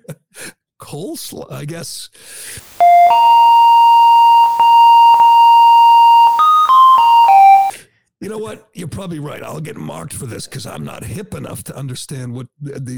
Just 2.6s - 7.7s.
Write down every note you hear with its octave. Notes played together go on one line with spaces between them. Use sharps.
F5
A#5
A#5
A#5
D#6
C6
A#5
G5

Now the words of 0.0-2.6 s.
coleslaw. I guess